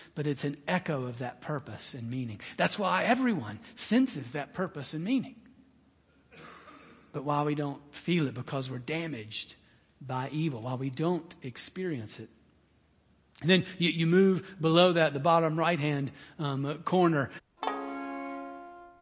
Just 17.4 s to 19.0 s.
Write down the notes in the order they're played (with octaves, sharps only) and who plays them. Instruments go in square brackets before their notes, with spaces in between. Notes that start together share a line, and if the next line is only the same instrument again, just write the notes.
[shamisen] G#3 A4 [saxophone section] C#4 [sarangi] F4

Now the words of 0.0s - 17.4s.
but it's an echo of that purpose and meaning. That's why everyone senses that purpose and meaning. But while we don't feel it because we're damaged, by evil, while we don't experience it. And then you, you, move below that, the bottom right hand um, corner,